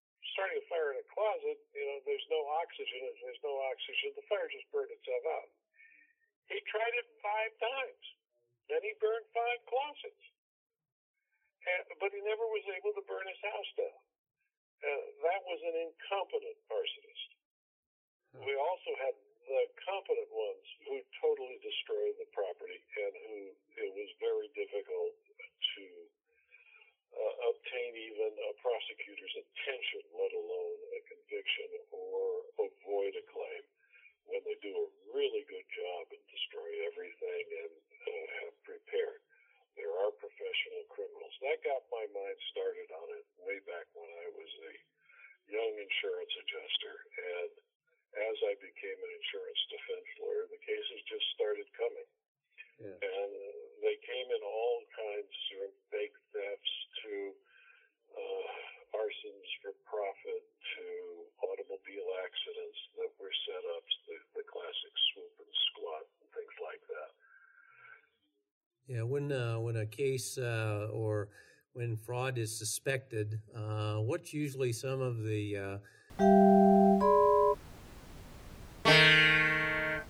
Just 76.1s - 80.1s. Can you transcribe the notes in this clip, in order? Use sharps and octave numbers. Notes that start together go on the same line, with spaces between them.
G3 G4 E5 F5 G5
G#4 D5 B5 C6
D#3 A3